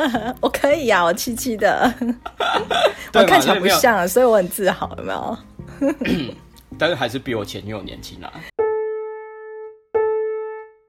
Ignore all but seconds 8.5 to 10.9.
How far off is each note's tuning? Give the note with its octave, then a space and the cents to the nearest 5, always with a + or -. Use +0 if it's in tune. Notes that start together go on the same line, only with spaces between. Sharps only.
A4 -20
A4 -15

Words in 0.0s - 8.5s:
我可以呀，我七七的。我看起来不像，所以我很自豪，有没有？但是还是比我前女友年轻啊。